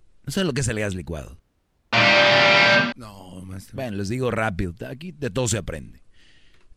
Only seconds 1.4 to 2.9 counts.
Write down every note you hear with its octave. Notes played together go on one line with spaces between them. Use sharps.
A#2 G3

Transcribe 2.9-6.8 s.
No, maestro. Bueno, les digo rápido, aquí de todo se aprende.